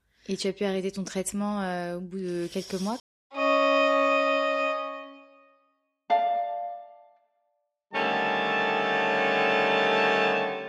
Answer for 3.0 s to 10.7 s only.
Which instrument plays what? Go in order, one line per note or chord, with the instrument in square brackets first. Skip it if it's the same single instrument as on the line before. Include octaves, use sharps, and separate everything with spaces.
[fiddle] C#4 D#5
[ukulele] D5 E5 F5 A5
[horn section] D3 D#3 G3 A3 C#4 A5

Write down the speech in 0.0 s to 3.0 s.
et tu as pu arrêter ton traitement euh, au bout de quelques mois?